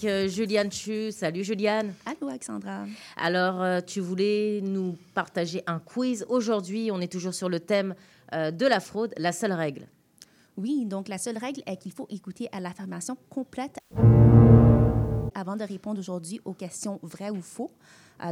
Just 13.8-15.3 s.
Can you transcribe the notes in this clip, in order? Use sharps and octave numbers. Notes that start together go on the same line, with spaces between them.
A1 D2 A#2 D3 D#3